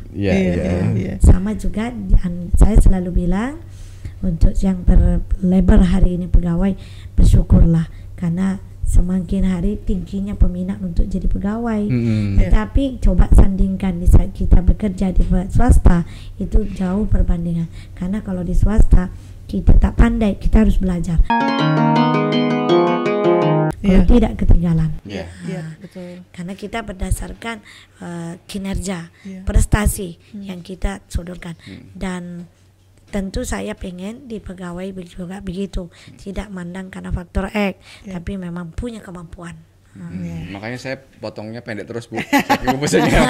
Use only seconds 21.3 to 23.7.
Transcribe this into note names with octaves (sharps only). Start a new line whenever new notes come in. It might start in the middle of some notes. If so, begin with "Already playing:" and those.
Already playing: A#3 G#5
C#4
C6
D#3 B5
A#3
B3 C6
G#3
B3 C6
B3
F3 C#6
B3
G#3
F3
D#3